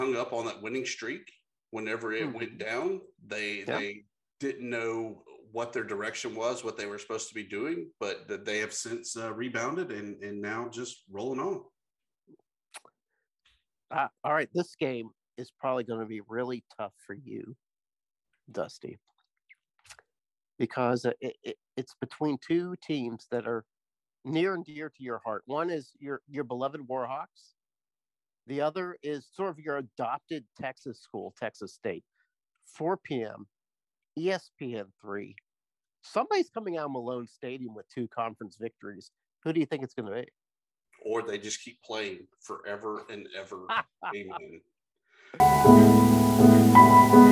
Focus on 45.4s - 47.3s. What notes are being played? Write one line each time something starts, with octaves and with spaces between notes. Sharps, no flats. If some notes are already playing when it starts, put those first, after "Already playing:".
Already playing: D2 D3 G#3 F#5 B5
A2 G#3 B3
A2 G#3 B3
B5
G#3 B3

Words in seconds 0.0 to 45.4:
hung up on that winning streak. Whenever it mm-hmm. went down, they yeah. they didn't know what their direction was, what they were supposed to be doing, but they have since uh, rebounded and and now just rolling on. Uh, all right, this game is probably going to be really tough for you, Dusty, because it, it, it's between two teams that are near and dear to your heart. One is your your beloved Warhawks. The other is sort of your adopted Texas school, Texas State. 4 p.m. ESPN three. Somebody's coming out of Malone Stadium with two conference victories. Who do you think it's going to be? or they just keep playing forever and ever. Amen.